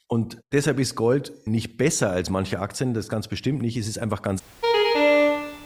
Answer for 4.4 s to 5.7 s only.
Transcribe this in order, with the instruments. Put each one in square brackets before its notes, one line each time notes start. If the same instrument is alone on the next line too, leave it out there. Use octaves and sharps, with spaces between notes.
[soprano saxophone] A#4
G#4
A#4
D4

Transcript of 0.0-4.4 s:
Und deshalb ist Gold nicht besser als manche Aktien, das ganz bestimmt nicht, es ist einfach ganz